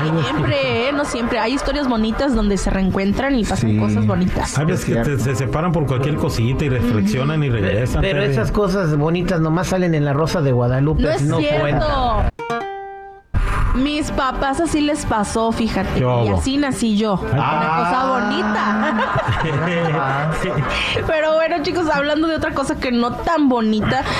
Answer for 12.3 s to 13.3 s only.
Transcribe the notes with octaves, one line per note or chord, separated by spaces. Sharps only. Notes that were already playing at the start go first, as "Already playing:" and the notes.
A#4
A#3
G4